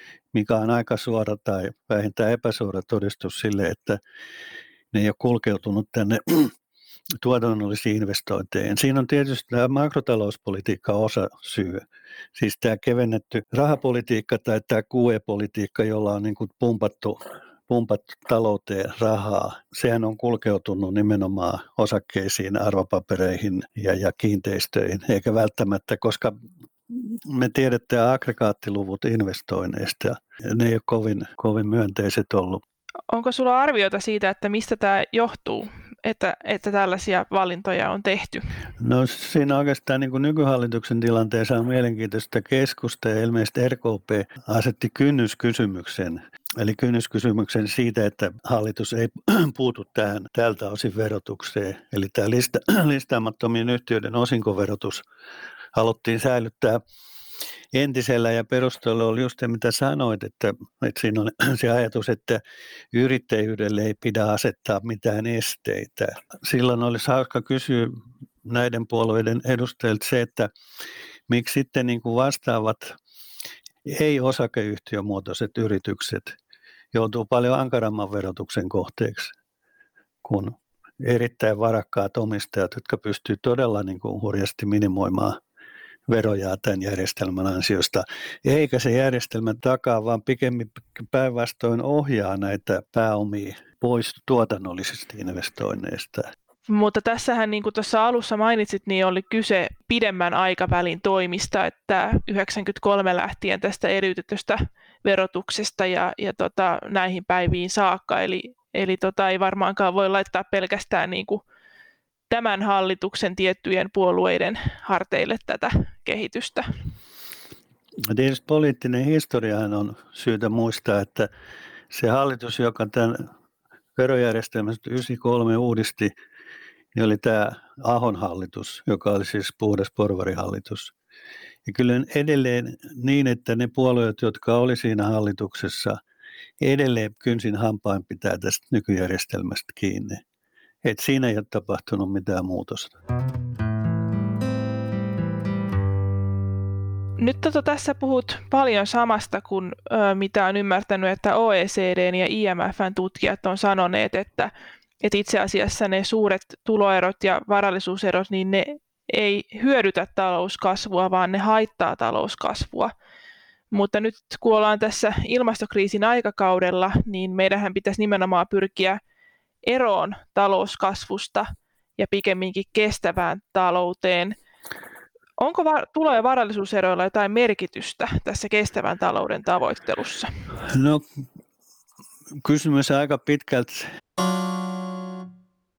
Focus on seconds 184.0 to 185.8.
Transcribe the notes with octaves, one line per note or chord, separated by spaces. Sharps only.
F#3 D4 F4